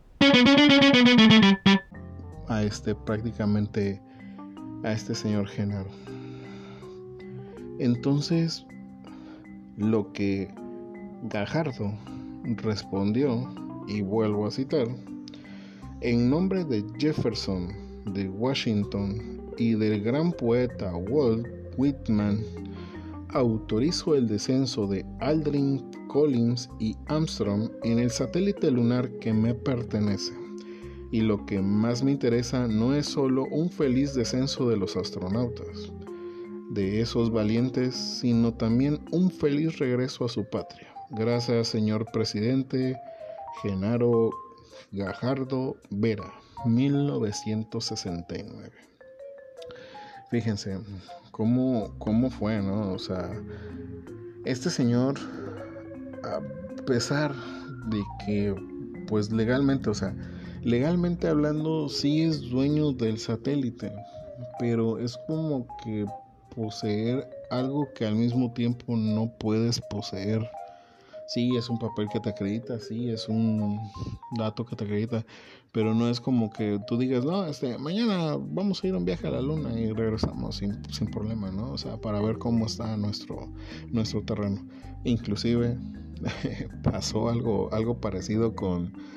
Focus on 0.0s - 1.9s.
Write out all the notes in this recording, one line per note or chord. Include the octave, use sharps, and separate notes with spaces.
C#4
B3
C#4
D4
C#4
C#4
B3
B3
A3
A3
G3
G3